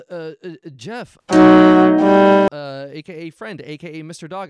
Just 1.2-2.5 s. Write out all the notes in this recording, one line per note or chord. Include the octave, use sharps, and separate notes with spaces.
B2 F#3 A3 D#4
G3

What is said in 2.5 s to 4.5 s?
Uh. AKA friend. AKA Mr. Dog.